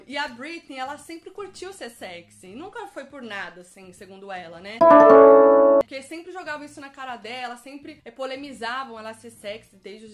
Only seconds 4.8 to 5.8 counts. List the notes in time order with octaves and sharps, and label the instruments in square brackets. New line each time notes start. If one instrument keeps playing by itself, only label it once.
[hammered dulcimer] E4
D4
A4
C#4